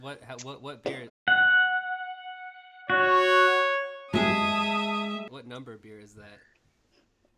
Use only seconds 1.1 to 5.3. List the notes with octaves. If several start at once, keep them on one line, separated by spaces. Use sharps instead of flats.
F#5
F#4 C#5
G#3 G#4 E5 A5 D#6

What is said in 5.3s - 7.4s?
What number beer is that?